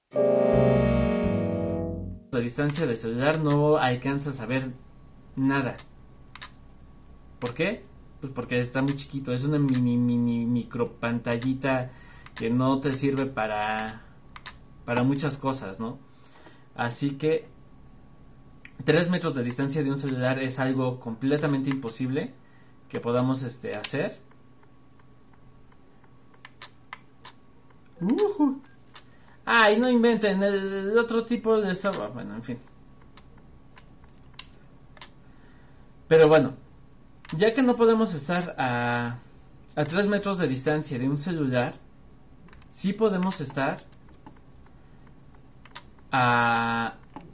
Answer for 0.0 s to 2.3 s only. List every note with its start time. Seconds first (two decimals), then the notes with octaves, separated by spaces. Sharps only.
0.16 C3 F#3 G#3 A#3 G#4 D5
0.53 C2
1.23 G#1 F#2 E3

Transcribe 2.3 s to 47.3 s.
de distancia del celular no alcanzas a ver nada. ¿Por qué? Pues porque está muy chiquito. Es una mini, mini, micro pantallita que no te sirve para, para muchas cosas, ¿no? Así que 3 metros de distancia de un celular es algo completamente imposible que podamos este, hacer. Uh Ay, no inventen el, otro tipo de software. Bueno, en fin. Pero bueno, ya que no podemos estar a, a 3 metros de distancia de un celular, sí podemos estar a